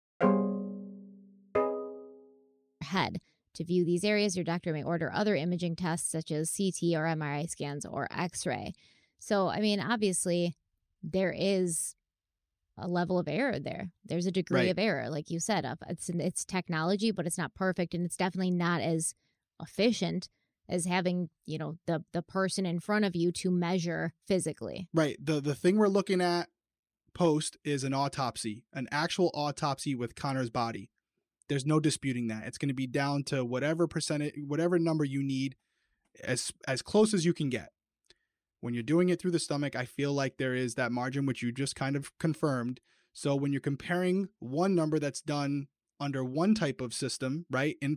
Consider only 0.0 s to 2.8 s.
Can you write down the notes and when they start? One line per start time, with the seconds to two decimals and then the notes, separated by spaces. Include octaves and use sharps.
0.21 G3 B3 G#4 C5 C#5 F5
1.55 C4 G#4 B4 C#5 D#5